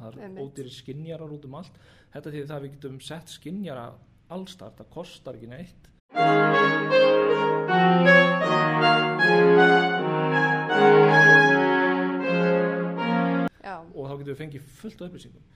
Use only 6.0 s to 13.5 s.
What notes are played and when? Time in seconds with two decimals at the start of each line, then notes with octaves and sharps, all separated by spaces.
6.15 D#3 G#3 C#4 F5
6.53 C#5
6.90 D#3 G#3 C#4 C5
7.28 A#4
7.67 F3 C4 F#4
8.05 C#5
8.42 D#3 F#3 A#3 D#5
8.81 F5
9.18 F3 G#3 C#4 G#5
9.56 F#5
9.95 D#3 F#3 C4
10.32 G#5
10.69 D#3 G#3 C#4 F#5
11.08 G#5
11.45 F#3 C#4
12.21 F3 G#3 C#4 C5
12.97 F3 A#3 C#4 A#4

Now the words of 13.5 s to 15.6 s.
Já, og þá getum við fengið fullt af upplýsingum.